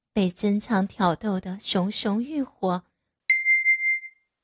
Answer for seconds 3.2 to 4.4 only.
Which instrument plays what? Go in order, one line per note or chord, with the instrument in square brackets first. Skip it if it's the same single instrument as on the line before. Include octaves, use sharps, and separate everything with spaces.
[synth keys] C7